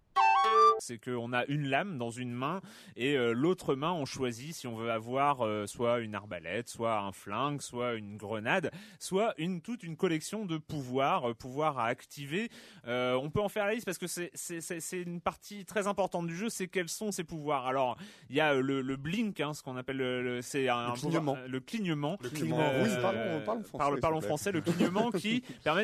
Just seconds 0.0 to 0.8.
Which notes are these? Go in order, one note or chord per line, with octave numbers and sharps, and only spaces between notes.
G4 A5 C#6
C#6
A3
D6